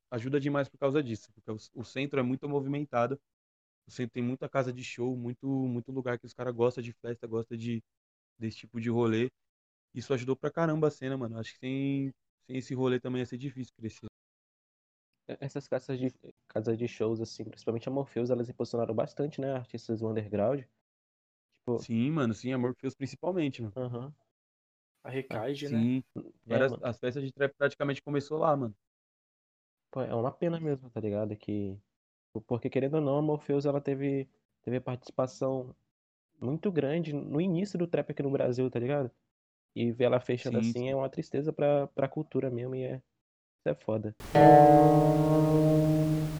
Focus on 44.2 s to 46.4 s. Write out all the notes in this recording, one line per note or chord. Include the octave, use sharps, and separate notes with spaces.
D3 D#3